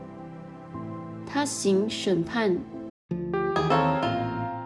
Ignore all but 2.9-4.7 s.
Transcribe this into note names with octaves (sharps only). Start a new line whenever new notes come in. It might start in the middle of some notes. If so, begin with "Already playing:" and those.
D2 F3
G4
D#2 D#3 E3 G#4
C4 A4 C#5 F5 A#5
A1 A#2 F4